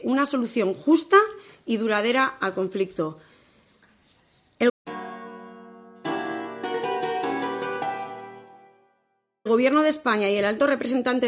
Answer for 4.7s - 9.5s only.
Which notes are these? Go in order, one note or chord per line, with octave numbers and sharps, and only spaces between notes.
G2 F#3 A#3
A#2 F#3 A#3 D4 E4 G4
F#4 A#4
A#4
G4 B4
F#4 A#4
A#2 G3 C#4 E4 G4
G4 B4
G4 B4
E5 G5